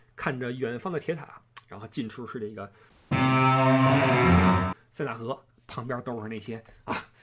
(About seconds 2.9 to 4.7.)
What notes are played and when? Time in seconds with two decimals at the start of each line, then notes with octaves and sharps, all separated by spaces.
3.12 C3
3.86 D3
3.94 C#3
4.03 C3
4.11 B2
4.23 F2
4.37 F#2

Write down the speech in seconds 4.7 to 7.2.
塞纳河，旁边都是那些啊。